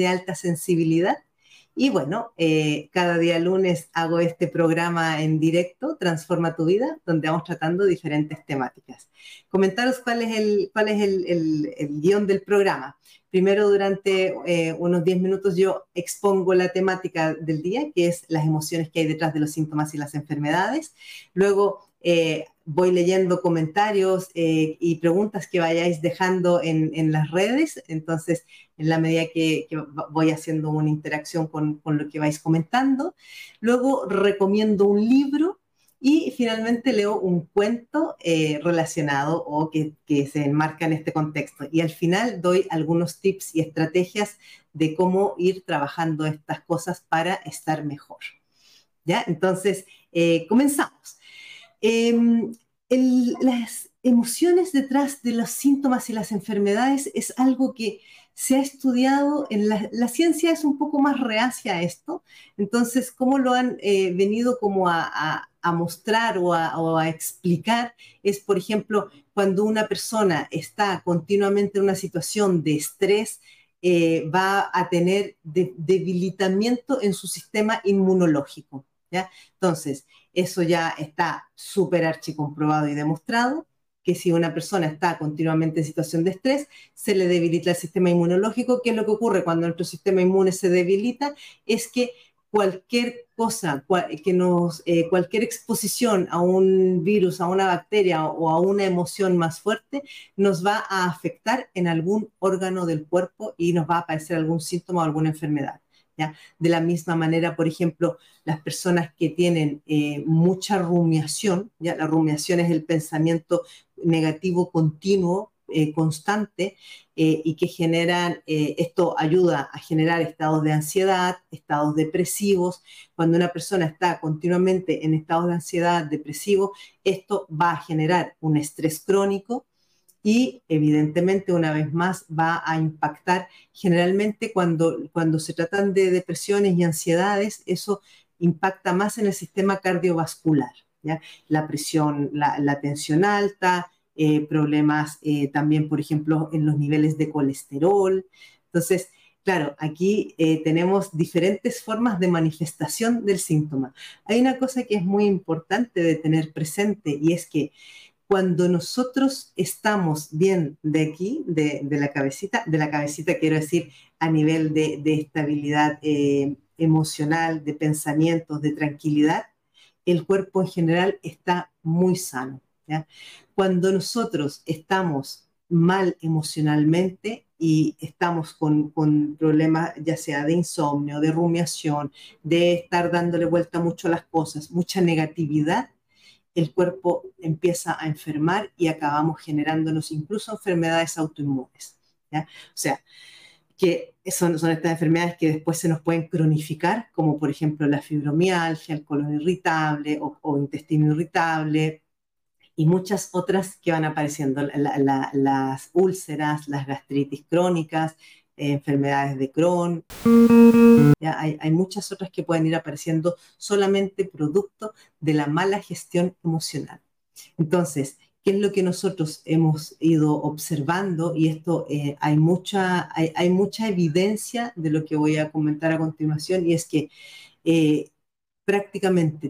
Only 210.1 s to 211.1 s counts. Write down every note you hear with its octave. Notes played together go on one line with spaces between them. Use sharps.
A#3
A#3
A#3
D3